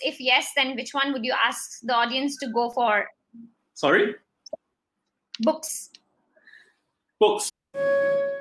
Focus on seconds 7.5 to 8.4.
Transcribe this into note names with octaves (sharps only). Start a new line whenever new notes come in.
C#5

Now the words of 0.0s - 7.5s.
If yes, then which one would you ask the audience to go for? Sorry, Books. books.